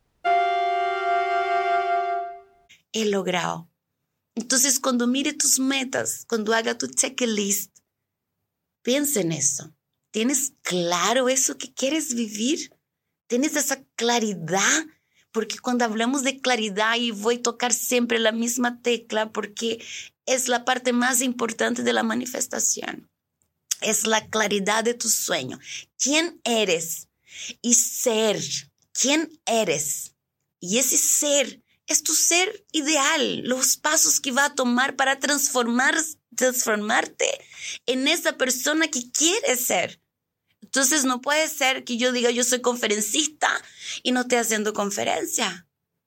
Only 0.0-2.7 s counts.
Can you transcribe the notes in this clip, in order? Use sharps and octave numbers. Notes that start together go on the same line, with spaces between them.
F#4 G4 F5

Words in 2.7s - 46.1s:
he logrado? Entonces, cuando mire tus metas, cuando haga tu checklist, piensa en eso. ¿Tienes claro eso que quieres vivir? ¿Tienes esa claridad? Porque cuando hablamos de claridad, y voy a tocar siempre la misma tecla, porque es la parte más importante de la manifestación. Es la claridad de tu sueño. ¿Quién eres? Y ser. ¿Quién eres? Y ese ser es tu ser ideal, los pasos que va a tomar para transformar, transformarte en esa persona que quieres ser. Entonces no puede ser que yo diga yo soy conferencista y no esté haciendo conferencia.